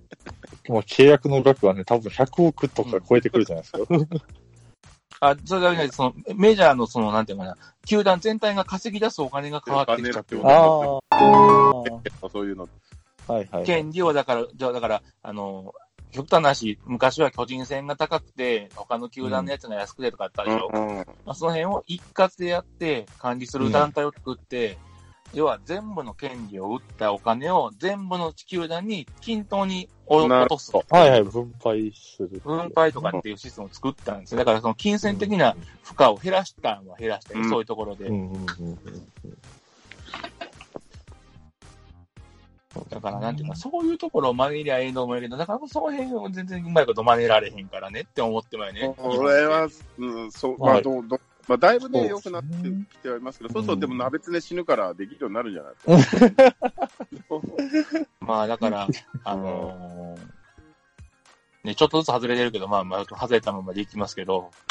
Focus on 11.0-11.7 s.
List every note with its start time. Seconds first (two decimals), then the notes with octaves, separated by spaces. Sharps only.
11.12 A5
11.18 C#3 G#3 C#4 G#5
11.33 B5
11.49 C#6